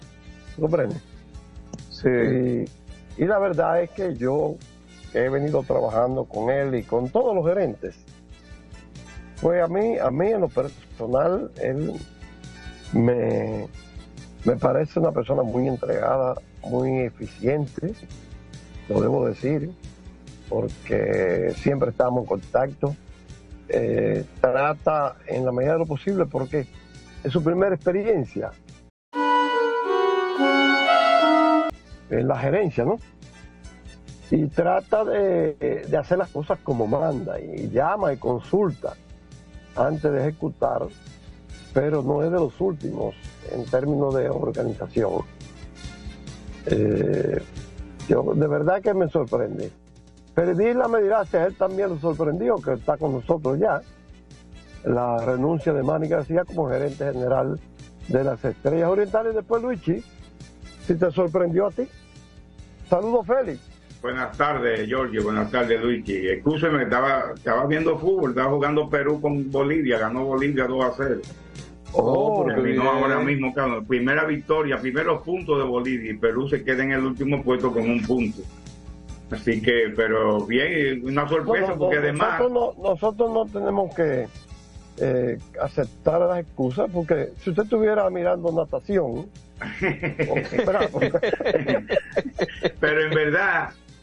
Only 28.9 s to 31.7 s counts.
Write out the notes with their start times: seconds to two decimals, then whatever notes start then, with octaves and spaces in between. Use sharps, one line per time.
29.15 D4 B4
29.52 A#4
29.85 F#4 G4
30.38 C#4 F#5
30.87 E5 F5
31.21 D#4